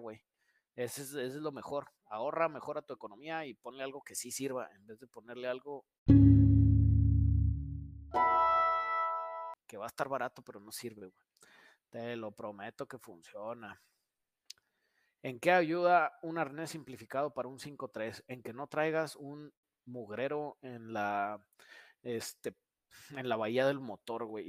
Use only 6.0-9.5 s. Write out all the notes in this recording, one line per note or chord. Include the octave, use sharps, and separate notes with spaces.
D2 G#2 C#4
E5 F#5 A5 B5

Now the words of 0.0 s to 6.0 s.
güey. Ese es, es, lo mejor. Ahorra, mejora tu economía y ponle algo que sí sirva, en vez de ponerle algo